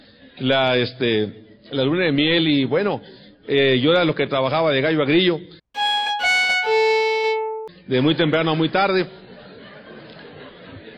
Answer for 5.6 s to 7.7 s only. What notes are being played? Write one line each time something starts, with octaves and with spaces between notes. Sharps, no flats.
G#5
F#5
A4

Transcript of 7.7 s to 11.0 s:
de muy temprano a muy tarde.